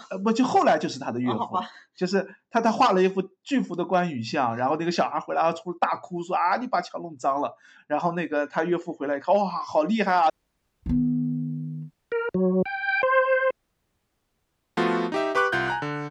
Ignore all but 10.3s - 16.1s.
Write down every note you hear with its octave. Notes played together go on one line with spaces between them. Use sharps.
D#3 B3
A#4
F#3
G5
C5
F3 A3 B3 F4 F#4
D#4 G4 E5
G4 B4 C#6 D6 F#6
C2 F4 F#5 G6
G#5 A#5 F#6
D3